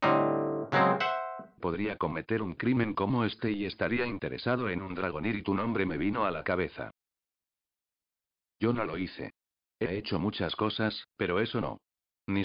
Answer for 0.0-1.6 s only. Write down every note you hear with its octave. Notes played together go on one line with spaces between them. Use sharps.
A2 D3 G3 C4 D#4
C#3 F#3 G#3 A#3 C4
C5 E5 F#5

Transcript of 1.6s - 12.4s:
podría cometer un crimen como este y estaría interesado en un dragonir y tu nombre me vino a la cabeza. Yo no lo hice. He hecho muchas cosas, pero eso no. Ni